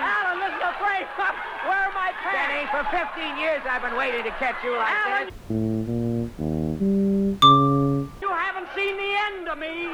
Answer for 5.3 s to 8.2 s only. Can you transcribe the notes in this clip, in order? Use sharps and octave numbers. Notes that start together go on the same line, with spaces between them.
A2
A#2
D#2
G3
C#3 D6